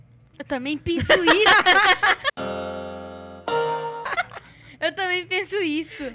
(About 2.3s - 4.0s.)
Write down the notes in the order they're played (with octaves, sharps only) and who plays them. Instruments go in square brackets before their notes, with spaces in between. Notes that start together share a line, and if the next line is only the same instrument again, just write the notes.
[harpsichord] F2 G3 D#4
[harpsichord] D#3 C4 D5 [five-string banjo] A#4 [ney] A#5